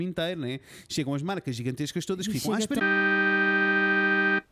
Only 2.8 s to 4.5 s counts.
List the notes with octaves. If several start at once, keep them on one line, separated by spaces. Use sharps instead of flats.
G3 D#4 G4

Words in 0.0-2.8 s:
inteiro, né? Chegam as marcas gigantescas todas que ficam. Ah, espera,